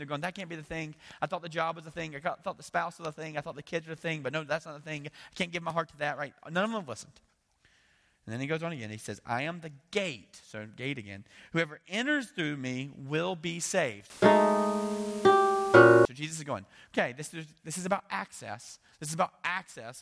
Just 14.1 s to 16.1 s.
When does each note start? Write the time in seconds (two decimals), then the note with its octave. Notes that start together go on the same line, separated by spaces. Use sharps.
14.22 G#3 A3 D#4
15.25 G4
15.74 A#2 C#4 F#4 B4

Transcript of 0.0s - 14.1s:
They're going, that can't be the thing. I thought the job was the thing. I thought the spouse was the thing. I thought the kids were the thing, but no, that's not the thing. I can't give my heart to that, right? None of them have listened. And then he goes on again. He says, I am the gate. So, gate again. Whoever enters through me will be saved.